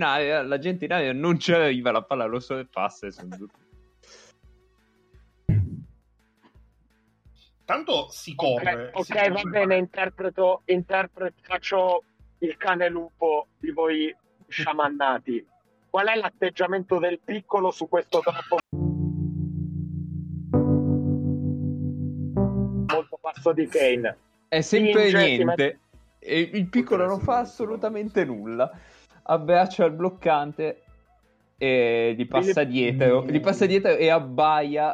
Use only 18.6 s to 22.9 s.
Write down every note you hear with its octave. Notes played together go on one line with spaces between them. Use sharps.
F2 D3 F3
F#2 D3 F#3 B3
C#2 B2 G3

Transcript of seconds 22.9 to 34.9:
molto basso di Kane? È sempre Spinge, niente. E il piccolo non fa assolutamente nulla. Abbraccia il bloccante e gli passa dietro, gli passa dietro e abbaia